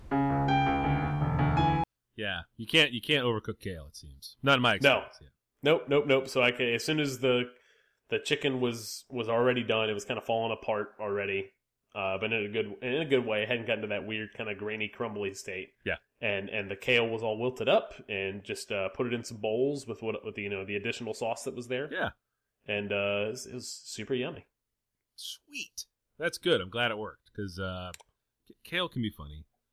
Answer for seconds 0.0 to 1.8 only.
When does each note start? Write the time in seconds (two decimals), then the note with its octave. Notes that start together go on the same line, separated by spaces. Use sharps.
0.11 C#3
0.30 C#2
0.48 C#3 G5
0.66 C#2
0.84 D2
1.02 D2
1.21 E1
1.39 D2
1.57 E3 G#5